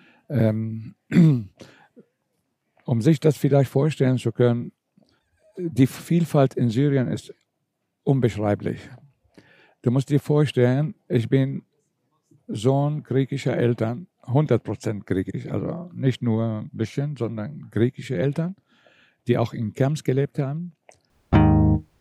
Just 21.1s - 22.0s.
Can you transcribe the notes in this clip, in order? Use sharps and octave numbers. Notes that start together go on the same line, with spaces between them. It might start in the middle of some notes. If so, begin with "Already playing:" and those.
D#2 G#2 D#3